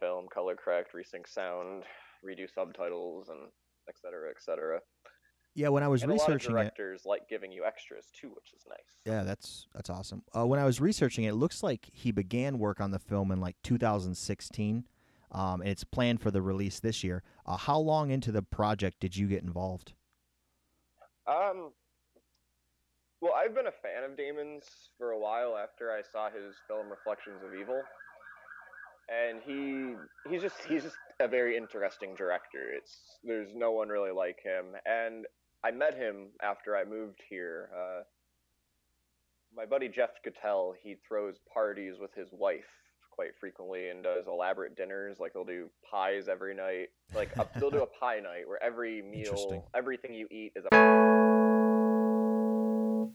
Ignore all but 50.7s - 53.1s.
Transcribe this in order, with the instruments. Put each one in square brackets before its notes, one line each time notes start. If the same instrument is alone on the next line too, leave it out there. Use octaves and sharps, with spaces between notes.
[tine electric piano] A3 B4 C#5 G#5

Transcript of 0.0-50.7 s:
film, color correct, resync sound, redo subtitles, and et cetera, et cetera. Yeah, when I was and a lot of researching it, directors like giving you extras too, which is nice. yeah, that's that's awesome. Uh, when I was researching it, it looks like he began work on the film in like 2016, um, and it's planned for the release this year. Uh, how long into the project did you get involved? Um, well, I've been a fan of Damon's for a while after I saw his film Reflections of Evil, and he he's just he's just a very interesting director. It's there's no one really like him, and I met him after I moved here. Uh, my buddy Jeff Cattell, he throws parties with his wife quite frequently and does elaborate dinners. Like they'll do pies every night. Like a, they'll do a pie night where every meal, everything you eat is a